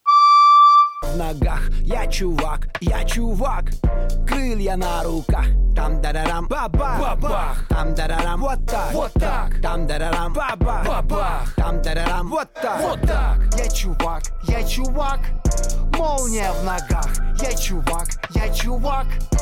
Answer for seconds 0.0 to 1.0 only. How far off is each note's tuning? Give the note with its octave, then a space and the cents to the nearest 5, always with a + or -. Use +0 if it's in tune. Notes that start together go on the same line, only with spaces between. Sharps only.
D6 -10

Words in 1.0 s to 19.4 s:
в ногах, я чувак, я чувак, крылья на руках, там дарарам, бабах, бабах, там дарарам, вот так, вот так, там дарарам, бабах, бабах, там дарарам, вот так, вот так. Я чувак, я чувак, молния в ногах, я чувак, я чувак,